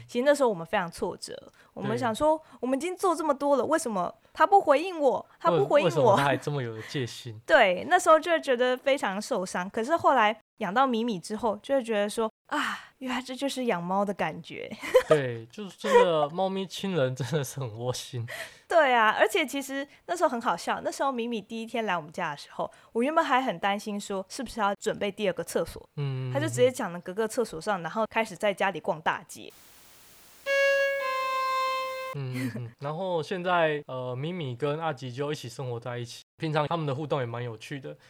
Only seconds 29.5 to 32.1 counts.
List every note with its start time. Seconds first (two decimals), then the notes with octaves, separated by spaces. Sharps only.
30.46 C#5
31.01 C5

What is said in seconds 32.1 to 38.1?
嗯，然后现在呃，米米跟阿吉就一起生活在一起，平常他们的互动也蛮有趣的。